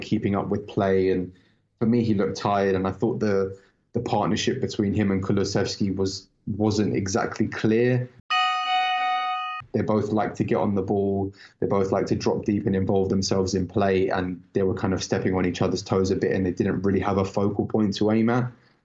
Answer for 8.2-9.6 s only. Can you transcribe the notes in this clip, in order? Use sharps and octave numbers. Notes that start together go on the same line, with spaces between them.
F#5 D#6 A#6 D#7 F#7
F#5
F#5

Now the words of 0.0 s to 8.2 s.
keeping up with play. And for me, he looked tired, and I thought the the partnership between him and Kulusevski was wasn't exactly clear.